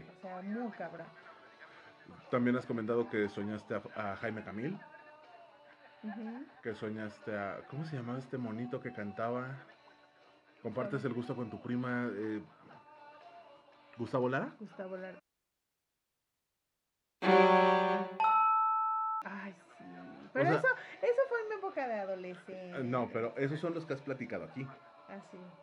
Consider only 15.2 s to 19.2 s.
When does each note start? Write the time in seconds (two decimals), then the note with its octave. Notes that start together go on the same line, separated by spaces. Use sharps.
17.22 F#3 G3
18.20 A5 E6